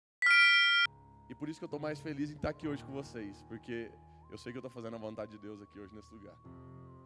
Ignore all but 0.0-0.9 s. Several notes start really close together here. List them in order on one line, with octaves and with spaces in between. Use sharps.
B6 F6 D7